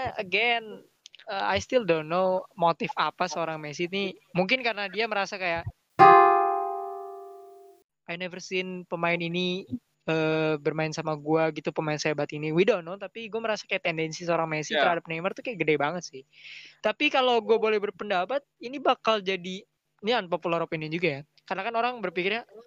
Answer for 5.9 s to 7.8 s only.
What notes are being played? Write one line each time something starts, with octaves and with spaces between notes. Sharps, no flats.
F4 G4 G#4